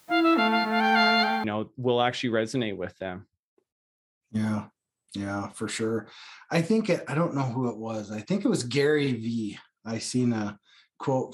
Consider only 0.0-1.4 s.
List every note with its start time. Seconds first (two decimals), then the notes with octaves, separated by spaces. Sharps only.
0.09 E4 F5
0.23 E5
0.37 A3 F5
0.52 F5
0.66 A3 F5
0.80 G5
0.95 F5
1.23 G5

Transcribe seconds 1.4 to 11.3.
know will actually resonate with them. Yeah. Yeah for sure. I think it, i don't know who it was. I think it was gary vee. I seen a quote